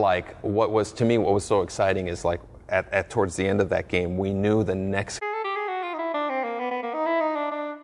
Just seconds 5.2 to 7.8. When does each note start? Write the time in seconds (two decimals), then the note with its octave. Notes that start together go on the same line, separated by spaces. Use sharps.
5.22 G#4
5.34 A4
5.44 G4
5.56 G#4
5.68 F#4
5.83 F4
5.94 D#4
5.98 E4
6.14 D4
6.29 C4
6.44 A#3
6.59 B3
6.71 B3
6.83 A#3
6.94 D#4
7.06 E4
7.21 D#4
7.36 D4
7.51 D4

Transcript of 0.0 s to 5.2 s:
like what was to me what was so exciting is like at, at towards the end of that game, we knew the next